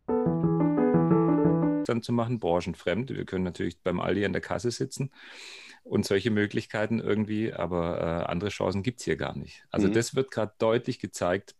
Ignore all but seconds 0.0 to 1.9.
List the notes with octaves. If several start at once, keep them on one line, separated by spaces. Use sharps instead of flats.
B3 A4
E3
E3 G#4
D4
B3 G#4
E3
E3 A4
D4
A4
E3 B4
D4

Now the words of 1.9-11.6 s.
dann zu machen, branchenfremd. Wir können natürlich beim Aldi an der Kasse sitzen und solche Möglichkeiten irgendwie, aber äh, andere Chancen gibt es hier gar nicht. Also mhm. das wird gerade deutlich gezeigt,